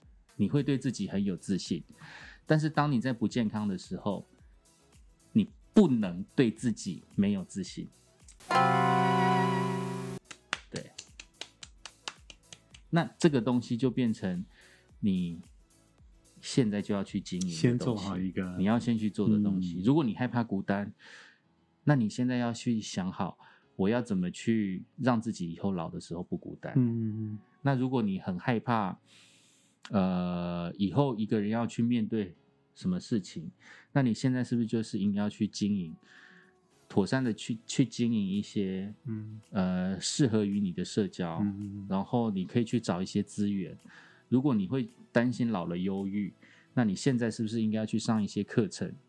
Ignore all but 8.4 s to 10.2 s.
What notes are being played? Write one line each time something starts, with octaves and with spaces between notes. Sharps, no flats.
C3 F#3 C4 F4 F#5 B5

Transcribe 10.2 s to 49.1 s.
对，那这个东西就变成你现在就要去经营的先做好一个你要先去做的东西。嗯如果你害怕孤单，那你现在要去想好，我要怎么去让自己以后老的时候不孤单。嗯那如果你很害怕，呃，以后一个人要去面对什么事情，那你现在是不是就是应该要去经营，妥善的去去经营一些嗯呃适合于你的社交，嗯然后你可以去找一些资源。如果你会担心老了忧郁，那你现在是不是应该要去上一些课程，